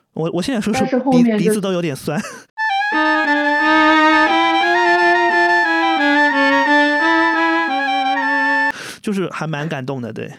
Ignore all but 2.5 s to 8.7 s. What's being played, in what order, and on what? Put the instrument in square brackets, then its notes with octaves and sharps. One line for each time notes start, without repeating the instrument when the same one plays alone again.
[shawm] A5
G5
G#5
[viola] D#4 [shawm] A5
[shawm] A5
G#5
[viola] D4 [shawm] A5
[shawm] G#5
A5
[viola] D#4
[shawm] A#5
A5
[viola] E4 [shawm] G5
[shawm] G5
[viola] F4 [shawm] G#5
[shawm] A#5
A5
A5
A#5
[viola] F4 [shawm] A5
[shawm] A5
[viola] E4 [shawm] G#5
[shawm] G5
[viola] D4 [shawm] G#5
[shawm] A5
A#5
[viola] C#4 [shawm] A5
[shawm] A#5
[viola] D4 [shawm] A5
[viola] E4
[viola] E4 [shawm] G#5
[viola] C#4 [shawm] G5
[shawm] G#5
G5
G5
A#5
A5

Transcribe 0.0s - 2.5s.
我我现在说是鼻鼻子都有点酸，